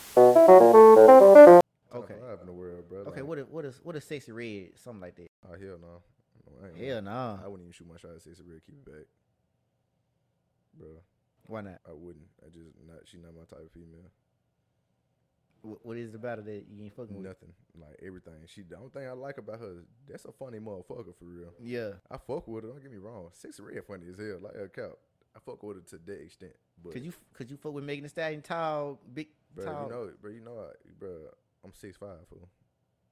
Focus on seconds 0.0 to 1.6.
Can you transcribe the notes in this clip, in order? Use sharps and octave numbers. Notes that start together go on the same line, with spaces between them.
B2
E4
F#3
A#2
A3
A2
C4
G3
D4
F3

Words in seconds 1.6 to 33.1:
top Okay. five in the world, bro. Okay. Like, What if what is what is Sexyy Red? Something like that. Oh hell no, no Hell no. no. I wouldn't even shoot my shot at Sexyy Red. Keep it back, bro. Why not? I wouldn't. I just not. She's not my type of female. What, what is it about it that you ain't fucking with? Nothing. Like everything. She. The only thing I like about her, that's a funny motherfucker for real. Yeah. I fuck with her. Don't get me wrong. Sexyy Red funny as hell. Like a cow. I fuck with her to that extent. But Could you could you fuck with Megan Thee Stallion tall, big, bro, tall? you know, bro, you know, I, bro, I'm six five fool.